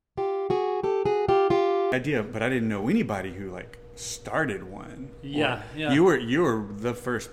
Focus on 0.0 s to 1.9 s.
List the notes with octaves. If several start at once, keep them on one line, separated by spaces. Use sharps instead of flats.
F4 G4
F#4 G#4
G4 A4
F#4 G#4
F4 G4
F4 G4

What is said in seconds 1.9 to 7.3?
idea, but I didn't know anybody who like started one. Yeah, Or- yeah. You were you were the first